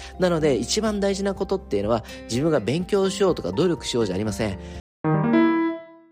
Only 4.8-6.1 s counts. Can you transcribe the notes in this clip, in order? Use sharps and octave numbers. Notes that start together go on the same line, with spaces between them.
D#3
G3
A#3
E4